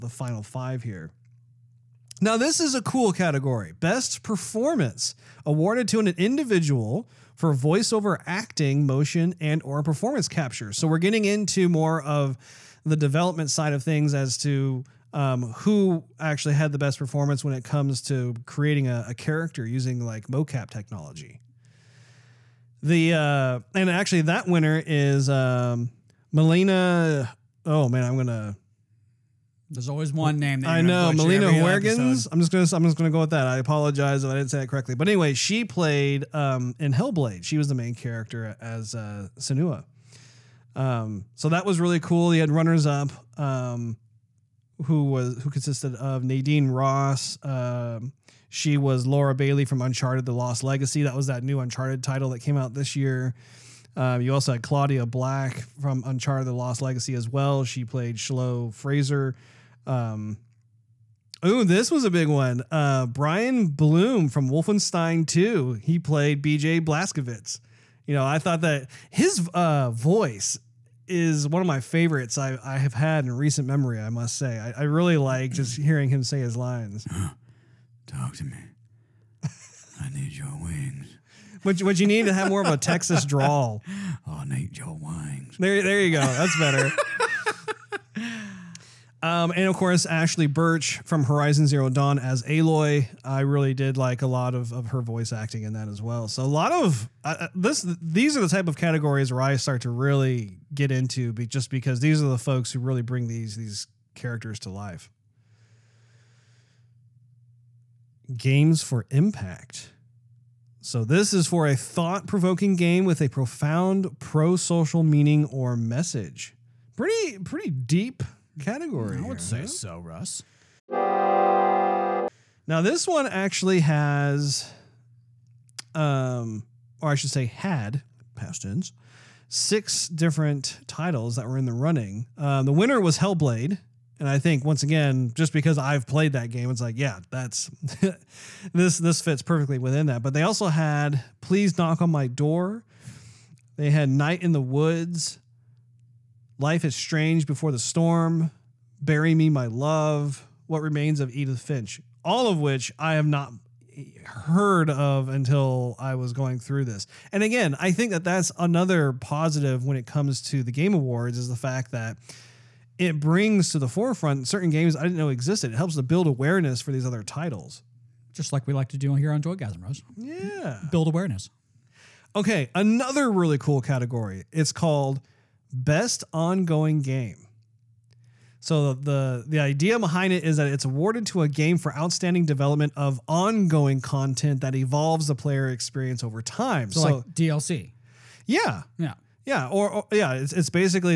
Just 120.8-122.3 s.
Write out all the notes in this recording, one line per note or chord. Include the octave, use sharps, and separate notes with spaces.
G3 B3 F4 G4 G#4 C5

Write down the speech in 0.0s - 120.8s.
the final five here. Now, this is a cool category. Best performance awarded to an individual for voiceover acting, motion, and or performance capture. So we're getting into more of the development side of things as to um, who actually had the best performance when it comes to creating a, a character using like mocap technology. The uh, and actually that winner is um, Melina. Oh man, I'm gonna There's always one name. That I know Melina Huergens. I'm just gonna I'm just gonna go with that. I apologize if I didn't say that correctly. But anyway, she played um, in Hellblade. She was the main character as uh, Senua. Um, so that was really cool. He had runners up, um, who was who consisted of Nadine Ross. Um, she was Laura Bailey from Uncharted: The Lost Legacy. That was that new Uncharted title that came out this year. Um, you also had Claudia Black from Uncharted: The Lost Legacy as well. She played Chloe Frazer. Um, Ooh, this was a big one. Uh, Brian Bloom from Wolfenstein 2. He played BJ Blazkowicz. You know, I thought that his uh, voice is one of my favorites I, I have had in recent memory, I must say. I, I really like just hearing him say his lines. Talk to me. I need your wings. But, but you need to have more of a Texas drawl. I need your wings. There, there you go. That's better. Um, and of course, Ashly Burch from Horizon Zero Dawn as Aloy. I really did like a lot of, of her voice acting in that as well. So a lot of uh, uh, this, these are the type of categories where I start to really get into, be, just because these are the folks who really bring these these characters to life. Games for impact. So this is for a thought-provoking game with a profound pro-social meaning or message. Pretty pretty deep category. I would here, say huh? so, Russ.